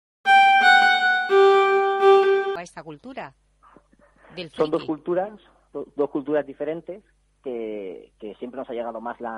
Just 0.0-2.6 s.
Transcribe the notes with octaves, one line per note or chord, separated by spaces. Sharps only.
G5
F#5
G4
G4